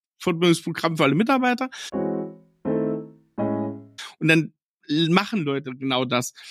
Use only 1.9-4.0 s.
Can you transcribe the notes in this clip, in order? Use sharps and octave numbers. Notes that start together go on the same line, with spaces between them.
E3 G#3 C4 F#4 C#5
D#3 A3 C4 E4 A4
A2 G#3 C#4 G#4 D#5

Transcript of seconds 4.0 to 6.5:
Und dann machen Leute genau das.